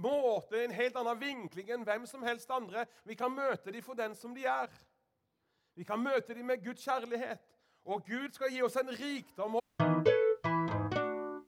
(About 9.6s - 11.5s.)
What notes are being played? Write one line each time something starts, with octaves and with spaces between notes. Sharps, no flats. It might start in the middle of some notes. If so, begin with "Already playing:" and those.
D#3 E3 B3
A4 B4 C#5
E3 E4
E2 G#2
D4 F#4